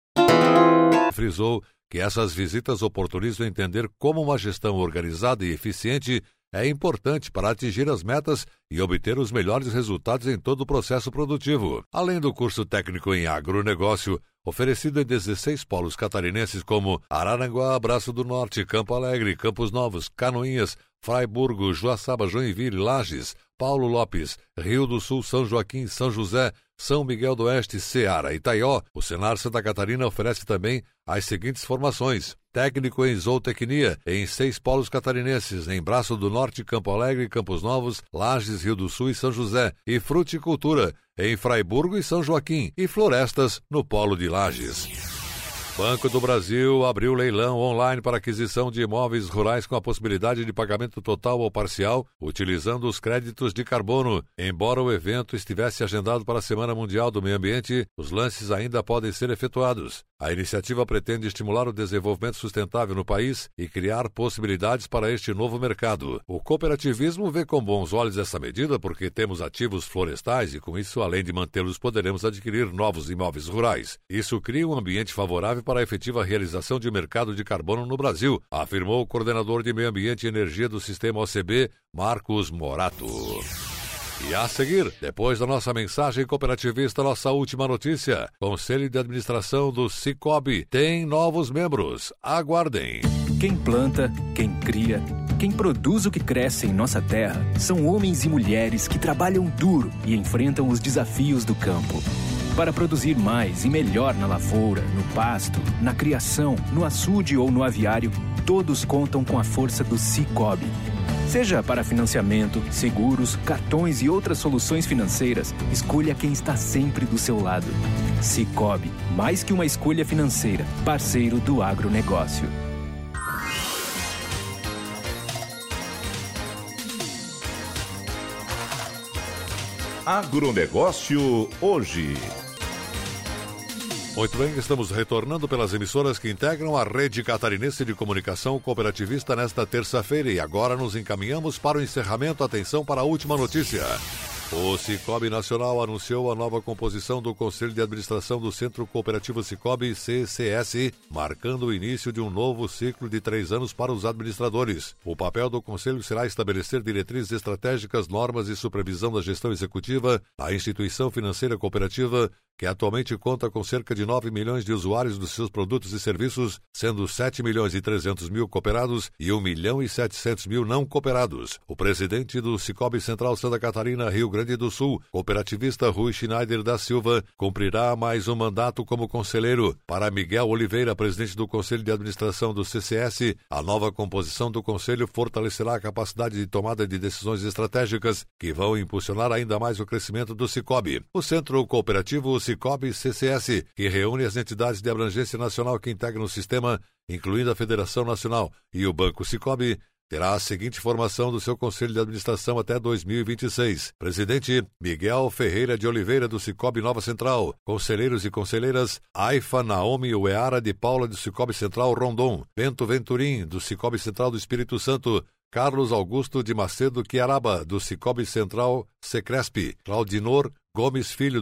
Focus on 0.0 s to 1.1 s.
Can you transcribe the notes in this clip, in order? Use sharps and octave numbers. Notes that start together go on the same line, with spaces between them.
D4 F4 A5
E3 B3 G#4 D#5
C4 G#4
F4
B4 C#5 A5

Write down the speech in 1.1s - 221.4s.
frisou que essas visitas oportunizam entender como uma gestão organizada e eficiente é importante para atingir as metas e obter os melhores resultados em todo o processo produtivo. Além do curso técnico em agronegócio, oferecido em 16 polos catarinenses como Araranguá, Braço do Norte, Campo Alegre, Campos Novos, Canoinhas, Fraiburgo, Joaçaba, Joinville, Lages, Paulo Lopes, Rio do Sul, São Joaquim, São José, São Miguel do Oeste, Ceará e Taió, o Senar Santa Catarina oferece também as seguintes formações. Técnico em zootecnia em seis polos catarinenses, em Braço do Norte, Campo Alegre, Campos Novos, Lages, Rio do Sul e São José, e fruticultura em Fraiburgo e São Joaquim, e florestas no polo de Lages. Banco do Brasil abriu leilão online para aquisição de imóveis rurais com a possibilidade de pagamento total ou parcial, utilizando os créditos de carbono. Embora o evento estivesse agendado para a Semana Mundial do Meio Ambiente, os lances ainda podem ser efetuados. A iniciativa pretende estimular o desenvolvimento sustentável no país e criar possibilidades para este novo mercado. O cooperativismo vê com bons olhos essa medida porque temos ativos florestais e, com isso, além de mantê-los, poderemos adquirir novos imóveis rurais. Isso cria um ambiente favorável para a efetiva realização de mercado de carbono no Brasil, afirmou o coordenador de Meio Ambiente e Energia do Sistema OCB, Marcos Morato. E a seguir, depois da nossa mensagem cooperativista, nossa última notícia: Conselho de Administração do Cicobi tem novos membros. Aguardem. Quem planta, quem cria, quem produz o que cresce em nossa terra são homens e mulheres que trabalham duro e enfrentam os desafios do campo. Para produzir mais e melhor na lavoura, no pasto, na criação, no açude ou no aviário, todos contam com a força do Cicobi. Seja para financiamento, seguros, cartões e outras soluções financeiras, escolha quem está sempre do seu lado. Cicobi, mais que uma escolha financeira, parceiro do agronegócio. Agronegócio hoje. Muito bem, estamos retornando pelas emissoras que integram a rede catarinense de comunicação cooperativista nesta terça-feira e agora nos encaminhamos para o encerramento. Atenção para a última notícia. O Cicobi Nacional anunciou a nova composição do Conselho de Administração do Centro Cooperativo Cicobi CCS, marcando o início de um novo ciclo de três anos para os administradores. O papel do Conselho será estabelecer diretrizes estratégicas, normas e supervisão da gestão executiva, a instituição financeira cooperativa que atualmente conta com cerca de 9 milhões de usuários dos seus produtos e serviços, sendo 7 milhões e 300 mil cooperados e 1 milhão e 700 mil não cooperados. O presidente do Cicobi Central Santa Catarina, Rio Grande do Sul, cooperativista Rui Schneider da Silva, cumprirá mais um mandato como conselheiro. Para Miguel Oliveira, presidente do Conselho de Administração do CCS, a nova composição do conselho fortalecerá a capacidade de tomada de decisões estratégicas que vão impulsionar ainda mais o crescimento do Cicobi. O Centro Cooperativo Cicobi CCS, que reúne as entidades de abrangência nacional que integram o sistema, incluindo a Federação Nacional e o Banco Cicobi, terá a seguinte formação do seu Conselho de Administração até 2026. Presidente Miguel Ferreira de Oliveira do Cicobi Nova Central. Conselheiros e conselheiras Aifa Naomi Ueara de Paula do Cicobi Central Rondon. Bento Venturim do Cicobi Central do Espírito Santo. Carlos Augusto de Macedo Quiaraba, do Cicobi Central Secresp, Claudinor Gomes Filho,